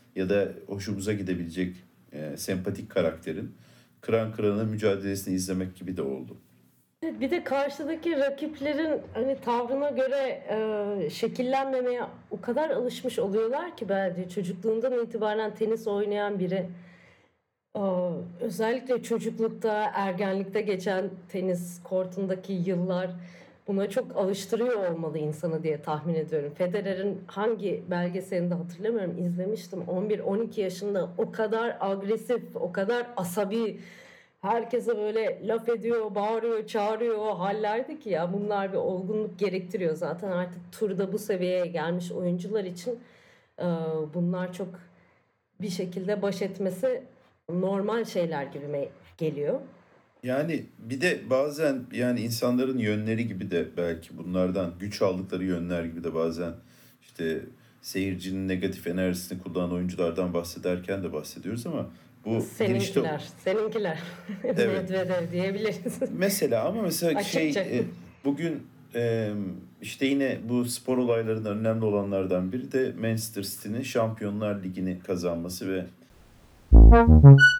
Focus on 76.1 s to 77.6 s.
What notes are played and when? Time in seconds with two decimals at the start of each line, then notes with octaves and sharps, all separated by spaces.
76.71 A1
76.91 A#3
77.06 D#2
77.23 C#3
77.38 F#6